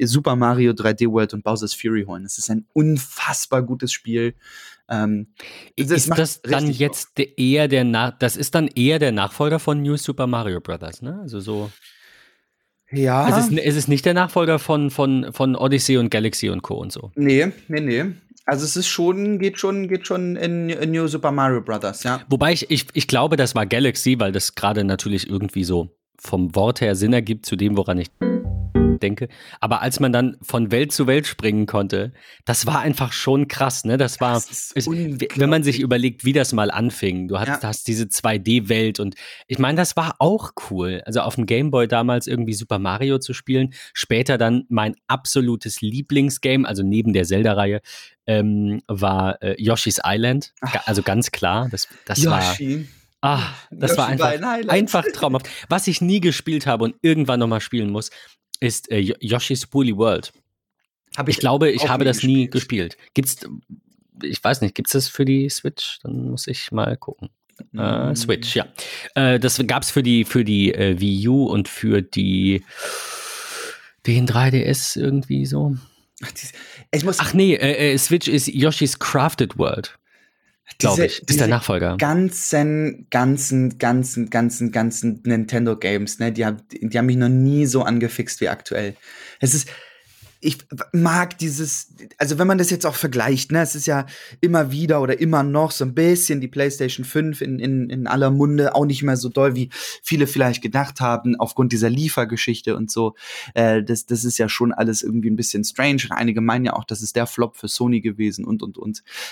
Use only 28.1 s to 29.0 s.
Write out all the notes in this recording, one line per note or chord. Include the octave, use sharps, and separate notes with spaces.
F#3 A3 A#3 C4 B4
B1 F#2
A#1 F2 D3 F#3 A#3 G4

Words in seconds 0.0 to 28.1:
Super Mario 3D World und Bowser's Fury holen. Es ist ein unfassbar gutes Spiel. Ähm, das ist das dann jetzt der, eher der Na das ist dann eher der Nachfolger von New Super Mario Brothers, ne? Also so. Ja. Also es ist, es ist nicht der Nachfolger von, von, von Odyssey und Galaxy und Co. und so. Nee, nee, nee. Also es ist schon, geht schon, geht schon in, in New Super Mario Brothers, ja. Wobei ich, ich, ich glaube, das war Galaxy, weil das gerade natürlich irgendwie so vom Wort her Sinn ergibt zu dem, woran ich